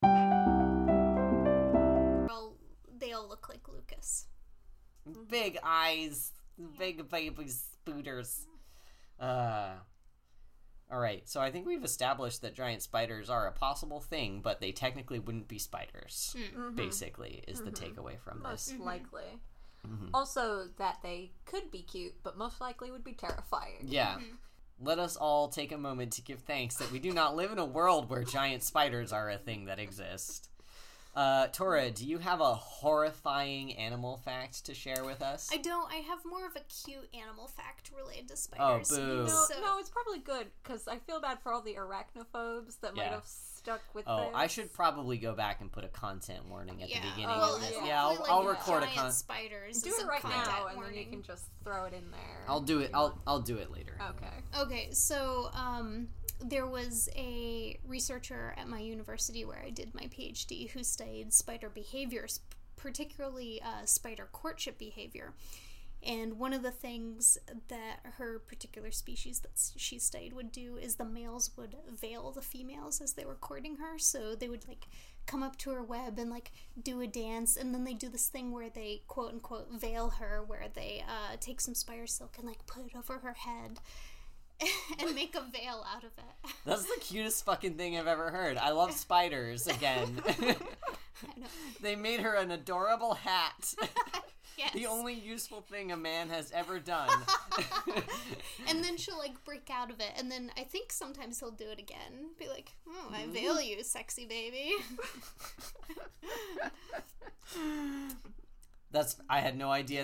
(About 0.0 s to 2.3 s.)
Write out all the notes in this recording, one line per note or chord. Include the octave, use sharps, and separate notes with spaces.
G3 G5
F#5
C2
F#5
G3 E5
C5
C2
D5
C2 E5
E5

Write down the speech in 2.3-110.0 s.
all they all look like Lucas. Big eyes, big baby spooters. Uh, all right, so I think we've established that giant spiders are a possible thing, but they technically wouldn't be spiders. Hmm. Mm-hmm. Basically, is the mm-hmm. takeaway from this. Most likely. Also, that they could be cute, but most likely would be terrifying. Yeah. Let us all take a moment to give thanks that we do not live in a world where giant spiders are a thing that exist. Uh, Tora, do you have a horrifying animal fact to share with us? I don't. I have more of a cute animal fact related to spiders. Oh, spiders. boo. No, So- no, it's probably good because I feel bad for all the arachnophobes that might have stuck with Oh, this. I should probably go back and put a content warning at the beginning of this. yeah. Yeah, I'll, hopefully, I'll like, record a giant con. spiders. do it right content now, and then you can just throw it in there. I'll do it. I'll. I'll do it later. Okay. Okay, so um, there was a researcher at my university where I did my PhD who studied spider behaviors, particularly uh, spider courtship behavior. And one of the things that her particular species that she studied would do is the males would veil the females as they were courting her. So they would like come up to her web and like do a dance, and then they do this thing where they quote unquote veil her, where they uh, take some spider silk and like put it over her head and make a veil out of it. That's the cutest fucking thing I've ever heard. I love spiders again. they made her an adorable hat. Yes. the only useful thing a man has ever done. and then she'll like break out of it, and then I think sometimes he'll do it again. Be like, "Oh, I veil mm. you, sexy baby." That's I had no idea